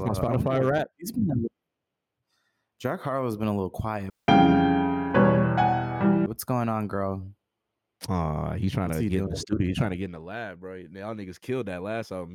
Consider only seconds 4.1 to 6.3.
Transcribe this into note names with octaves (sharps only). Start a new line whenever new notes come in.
F2 C#3 E3 G3 F5 G5
E2 B2 G3 B4 C#5
F#5 G#5
E3 G3